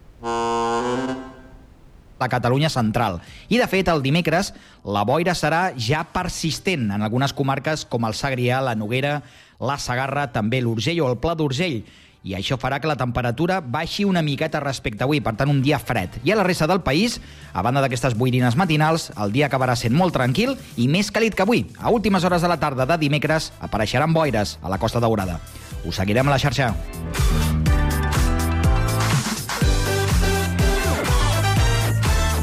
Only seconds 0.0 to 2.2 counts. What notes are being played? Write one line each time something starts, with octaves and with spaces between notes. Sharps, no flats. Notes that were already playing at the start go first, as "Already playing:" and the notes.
A#2
B2
C3
C3